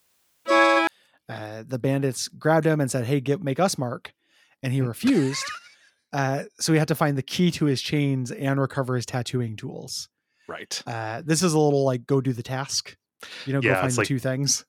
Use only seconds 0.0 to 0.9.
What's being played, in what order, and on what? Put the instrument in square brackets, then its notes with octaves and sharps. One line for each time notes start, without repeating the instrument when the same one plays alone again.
[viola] E4 G#5 [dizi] C#5